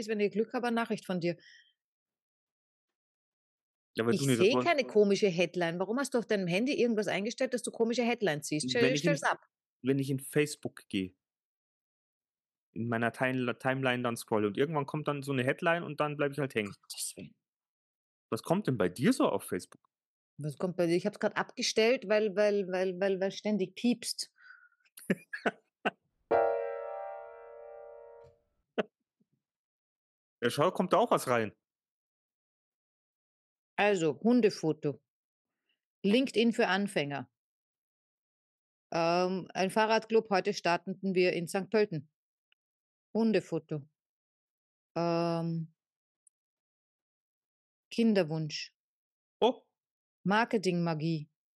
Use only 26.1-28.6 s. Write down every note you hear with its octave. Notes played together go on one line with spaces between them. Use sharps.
A#4 C#5 D5 E5 F5 G5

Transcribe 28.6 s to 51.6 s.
Ja, schau, kommt da auch was rein. Also, Hundefoto. LinkedIn für Anfänger. Ähm, ein Fahrradclub, heute starteten wir in St. Pölten. Hundefoto. Ähm, Kinderwunsch. Oh, Marketingmagie.